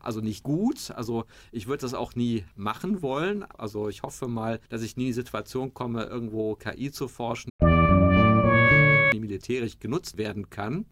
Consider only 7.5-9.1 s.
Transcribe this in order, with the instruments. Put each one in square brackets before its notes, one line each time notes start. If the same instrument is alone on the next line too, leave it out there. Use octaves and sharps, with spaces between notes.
[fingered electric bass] E2 [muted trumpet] D5
[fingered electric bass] F#2
[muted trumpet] D5
[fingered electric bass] A2
[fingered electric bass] A#2 [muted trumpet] C#5
[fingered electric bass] D3